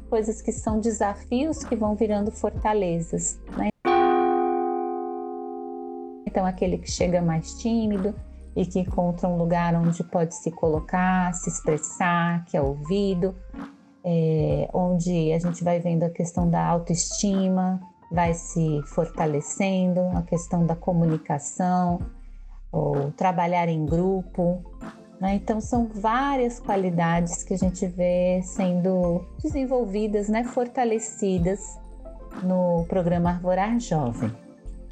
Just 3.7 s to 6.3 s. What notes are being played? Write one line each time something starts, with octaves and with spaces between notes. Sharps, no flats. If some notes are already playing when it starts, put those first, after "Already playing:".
C4 F4 G#4 F#5 G5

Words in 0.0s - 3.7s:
Coisas que são desafios que vão virando fortalezas, né?